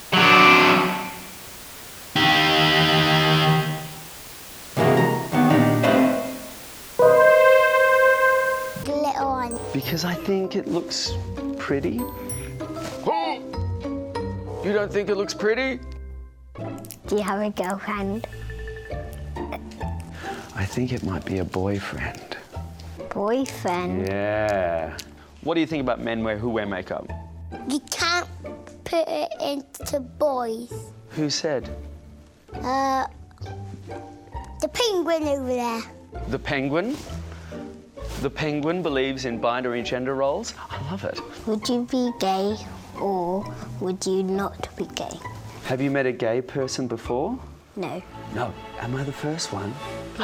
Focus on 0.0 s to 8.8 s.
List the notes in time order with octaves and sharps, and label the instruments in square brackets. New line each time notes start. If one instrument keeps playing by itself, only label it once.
[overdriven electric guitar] F#3 D4
[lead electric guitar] D#3 G4
[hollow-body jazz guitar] C3 E3 G#3 A#3 F#4
A#5
D#2 D#3 B3
A#2 D4 D#4 G4
A3 C4 B4 C5 D#5 F5
[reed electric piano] B4 D#5 [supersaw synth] C5